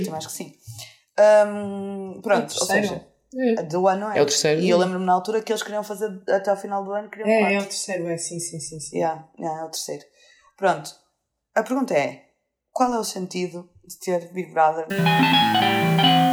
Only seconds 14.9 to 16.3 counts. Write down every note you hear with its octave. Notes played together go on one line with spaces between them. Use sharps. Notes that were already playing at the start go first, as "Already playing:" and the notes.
Already playing: G3
E3
G#5
C4 A5
G#5
A2
F#5
G3 G5
E3
G5
C4 F#5